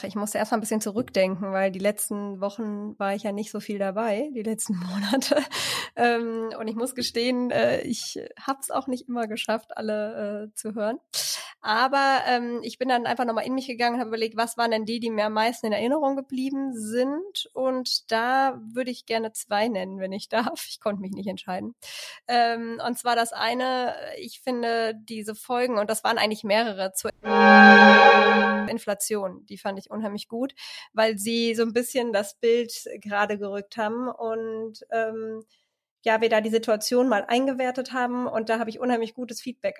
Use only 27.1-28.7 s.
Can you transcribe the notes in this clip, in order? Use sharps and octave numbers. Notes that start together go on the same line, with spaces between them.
G#3 A#4 C#5 G5 G#5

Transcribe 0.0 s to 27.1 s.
Ich musste erst mal ein bisschen zurückdenken, weil die letzten Wochen war ich ja nicht so viel dabei, die letzten Monate. ähm, und ich muss gestehen, äh, ich habe es auch nicht immer geschafft, alle äh, zu hören. Aber ähm, ich bin dann einfach nochmal in mich gegangen und habe überlegt, was waren denn die, die mir am meisten in Erinnerung geblieben sind. Und da würde ich gerne zwei nennen, wenn ich darf. Ich konnte mich nicht entscheiden. Ähm, und zwar das eine, ich finde diese Folgen, und das waren eigentlich mehrere zur